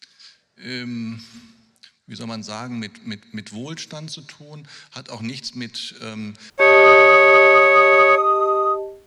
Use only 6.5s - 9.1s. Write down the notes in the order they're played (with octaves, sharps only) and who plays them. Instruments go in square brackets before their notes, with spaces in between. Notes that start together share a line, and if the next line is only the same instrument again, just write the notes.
[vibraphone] G4 D#5 A5 [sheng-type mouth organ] C#5 [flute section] D#6